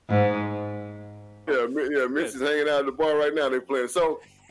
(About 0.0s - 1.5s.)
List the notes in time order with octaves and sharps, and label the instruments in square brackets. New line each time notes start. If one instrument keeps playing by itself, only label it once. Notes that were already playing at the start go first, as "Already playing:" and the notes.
[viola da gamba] G#2